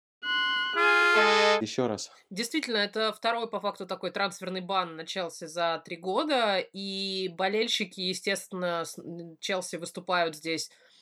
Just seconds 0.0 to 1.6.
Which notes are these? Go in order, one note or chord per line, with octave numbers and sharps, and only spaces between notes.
C6 F#6
F4 G#4 G#5
G#3 A4 D#5 G#5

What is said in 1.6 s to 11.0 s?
еще раз. Действительно, это второй по факту такой трансферный бан на Челси за три года, и болельщики, естественно, Челси выступают здесь